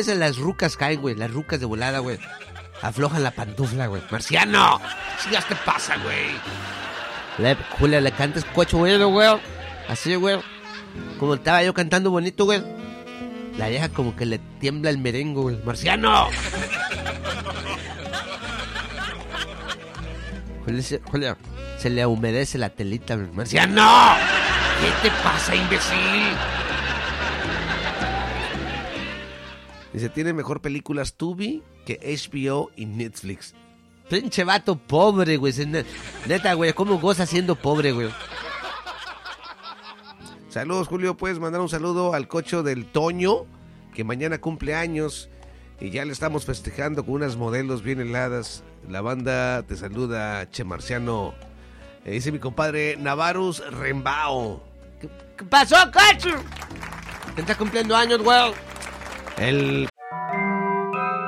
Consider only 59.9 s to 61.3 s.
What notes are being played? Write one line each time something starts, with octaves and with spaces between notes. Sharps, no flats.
A#4 D5 F#5
E3 B5
E3 F3 G3 G4 F5 C7
F3 G#4 C5 F#5 D#6 E6 D#7 E7